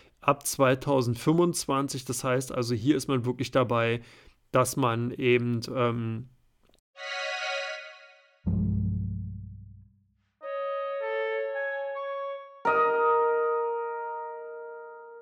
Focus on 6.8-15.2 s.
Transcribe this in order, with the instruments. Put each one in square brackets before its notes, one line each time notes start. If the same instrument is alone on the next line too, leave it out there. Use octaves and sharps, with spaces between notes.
[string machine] C#5 D#5 F#5 D#6 F6 B6
[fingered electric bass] B1 G2 F3 G#3
[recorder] C#5 [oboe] D#5
[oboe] A4
G#5
C#6
[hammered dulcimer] A#4 D#5